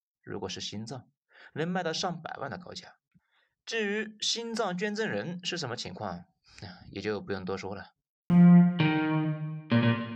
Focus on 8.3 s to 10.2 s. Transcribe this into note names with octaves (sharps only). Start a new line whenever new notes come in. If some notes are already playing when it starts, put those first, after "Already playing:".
Already playing: F3
D#3
A#2
A#2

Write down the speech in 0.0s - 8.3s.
如果是心脏，能卖到上百万的高价。至于心脏捐赠人是什么情况，也就不用多说了。